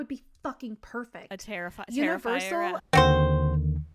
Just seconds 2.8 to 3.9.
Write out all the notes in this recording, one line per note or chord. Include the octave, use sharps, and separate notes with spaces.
D#2 D3 D#3 C4 F#4 C5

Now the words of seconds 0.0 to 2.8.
would be fucking perfect. A terrifi- Universal Terrifier at